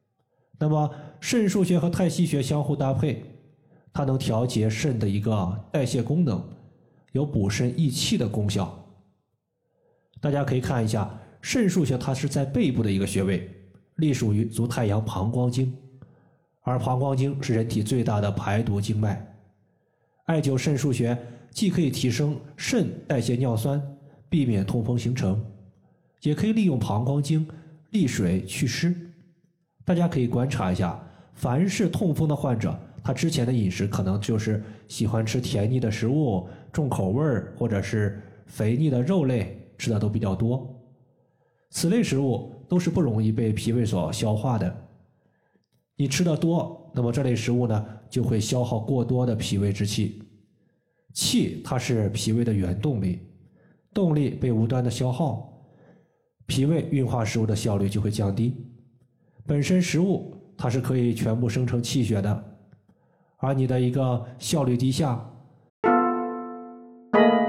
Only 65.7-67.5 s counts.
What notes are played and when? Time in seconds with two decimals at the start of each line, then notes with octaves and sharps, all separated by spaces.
65.84 B3 F4 A4
67.13 A3 A#3 G#4 D#5 B5